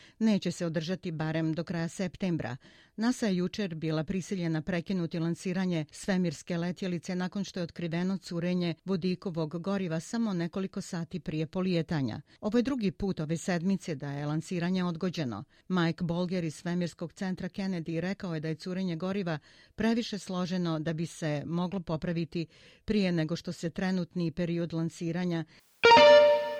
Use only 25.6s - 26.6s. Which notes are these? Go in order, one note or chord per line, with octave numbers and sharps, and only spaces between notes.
A#4
A#5
D5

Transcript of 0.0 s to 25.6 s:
neće se održati barem do kraja septembra. NASA je jučer bila prisiljena prekinuti lansiranje svemirske letjelice nakon što je otkriveno curenje vodikovog goriva samo nekoliko sati prije polijetanja. Ovo je drugi put ove sedmice da je lansiranje odgođeno. Mike Bolger iz svemirskog centra Kennedy rekao je da je curenje goriva previše složeno da bi se moglo popraviti prije nego što se trenutni period lansiranja